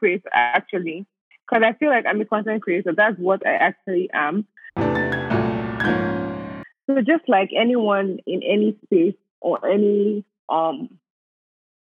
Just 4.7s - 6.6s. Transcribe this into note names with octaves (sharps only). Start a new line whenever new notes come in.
E2 C3 E3 A3 D4
A6
G#6
C2 A#2 F#3 A3
G#6
G#2 F3 A#3 C#4 G6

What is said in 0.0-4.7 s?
creator actually, because I feel like I'm a content creator. That's what I actually am.